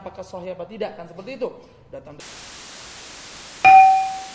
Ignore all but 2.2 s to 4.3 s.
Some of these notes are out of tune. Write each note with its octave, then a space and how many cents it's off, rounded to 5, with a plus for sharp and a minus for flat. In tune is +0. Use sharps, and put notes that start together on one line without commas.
G5 -40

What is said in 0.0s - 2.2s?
apakah sahih apa tidak kan seperti itu. Datang